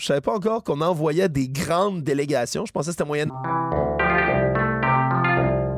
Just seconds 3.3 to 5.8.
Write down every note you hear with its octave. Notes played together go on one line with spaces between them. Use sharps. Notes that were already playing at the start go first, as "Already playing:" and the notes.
Already playing: C3
E3
D2
F3 G4
F4
G4
C2
A3
C3 G4
F3
F4
C2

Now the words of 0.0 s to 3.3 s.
savais pas encore qu'on envoyait des grandes délégations. Je pensais que c'était moyen